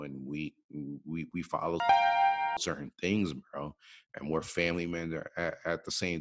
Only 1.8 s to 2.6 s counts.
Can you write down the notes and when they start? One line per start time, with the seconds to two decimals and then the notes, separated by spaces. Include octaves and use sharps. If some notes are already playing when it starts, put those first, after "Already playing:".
Already playing: F5 A#5
1.89 G5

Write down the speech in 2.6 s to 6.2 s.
certain things, bro. And we're family men at, at, the same